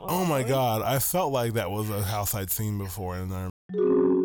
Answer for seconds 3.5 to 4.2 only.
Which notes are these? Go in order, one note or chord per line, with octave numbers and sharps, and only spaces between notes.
F#3 C4 C#4 F#4 G#4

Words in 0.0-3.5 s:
Mm-hmm. Oh my god, I felt like that was a house I'd seen before in another